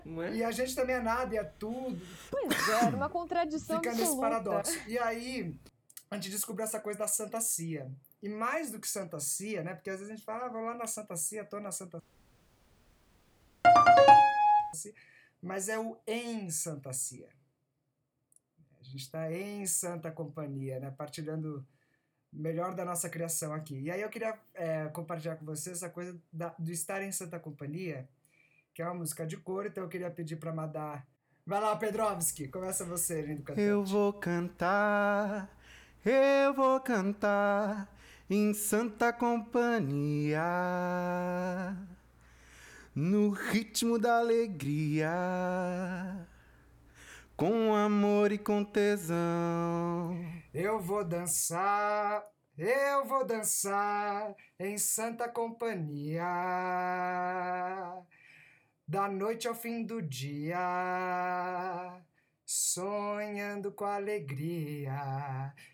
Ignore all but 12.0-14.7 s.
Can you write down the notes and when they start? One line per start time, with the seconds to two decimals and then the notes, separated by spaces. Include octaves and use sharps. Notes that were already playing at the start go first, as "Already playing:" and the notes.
13.65 F5
13.76 D6
13.86 F5
13.97 C#5
14.08 G#5